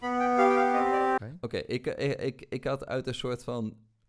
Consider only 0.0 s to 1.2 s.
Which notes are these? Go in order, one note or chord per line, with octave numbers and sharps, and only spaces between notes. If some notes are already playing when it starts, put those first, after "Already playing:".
B3 B5
G5
G4 F5
G5
F5
C4 D#5
D5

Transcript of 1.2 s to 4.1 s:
Oké. Ik, ik, ik had uit een soort van...